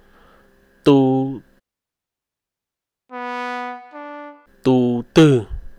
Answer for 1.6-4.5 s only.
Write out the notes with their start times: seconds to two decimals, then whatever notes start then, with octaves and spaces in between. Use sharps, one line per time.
3.12 B3
3.93 D4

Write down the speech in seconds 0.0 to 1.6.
Do,